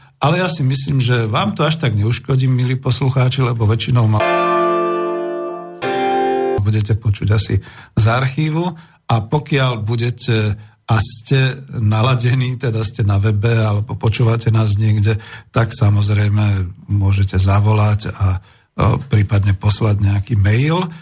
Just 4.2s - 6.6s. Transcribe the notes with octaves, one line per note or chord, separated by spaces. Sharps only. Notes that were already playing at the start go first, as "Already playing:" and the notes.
Already playing: F3 A3 D4 F4
D3 G3 C4 F4